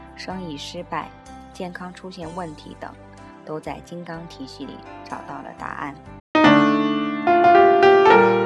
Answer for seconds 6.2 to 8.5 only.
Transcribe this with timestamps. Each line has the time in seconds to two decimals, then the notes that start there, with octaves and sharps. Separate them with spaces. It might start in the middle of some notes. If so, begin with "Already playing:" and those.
6.35 D#4
6.44 D3 A3 D4
7.27 F4
7.44 F4
7.55 G4
7.83 G4
8.05 A4
8.10 A#2 G3 A#3 A#4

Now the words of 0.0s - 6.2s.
生意失败、健康出现问题等，都在金刚体系里找到了答案。